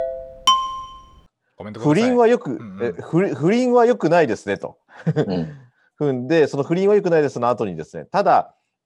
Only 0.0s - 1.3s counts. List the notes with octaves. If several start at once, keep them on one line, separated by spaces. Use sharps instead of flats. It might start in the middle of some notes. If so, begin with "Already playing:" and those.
Already playing: C5 E5
C6